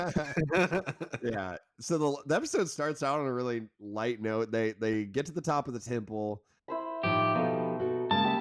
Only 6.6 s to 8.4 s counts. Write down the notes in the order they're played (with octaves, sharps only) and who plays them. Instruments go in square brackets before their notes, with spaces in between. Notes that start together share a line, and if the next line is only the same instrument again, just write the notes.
[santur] E4 C5 B5
[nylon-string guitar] A2 D#3 F3 [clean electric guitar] G4
[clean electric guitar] B2 [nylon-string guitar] F3 G4 A4 [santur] D#4
[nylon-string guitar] F#4 A4
[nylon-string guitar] C#3 G#3 A#3 [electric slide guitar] A5
[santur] G4 E5 B5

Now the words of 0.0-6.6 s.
yeah. So the, the episode starts out on a really light note. They they get to the top of the temple.